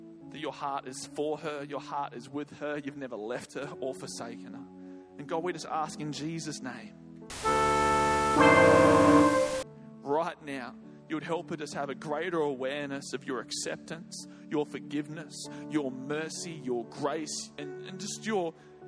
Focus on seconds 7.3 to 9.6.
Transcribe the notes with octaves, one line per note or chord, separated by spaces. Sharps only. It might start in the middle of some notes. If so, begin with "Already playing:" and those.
D2 A4
F#2 A2 D#3 D4 C5